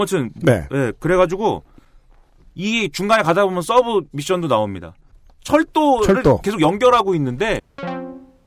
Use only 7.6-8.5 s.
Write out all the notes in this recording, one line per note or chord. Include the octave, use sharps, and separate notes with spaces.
F3 C4 C#4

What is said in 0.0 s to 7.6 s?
아무튼 네. 예, 그래가지고 이 중간에 가다 보면 sub mission도 나옵니다. 철도를 철도. 계속 연결하고 있는데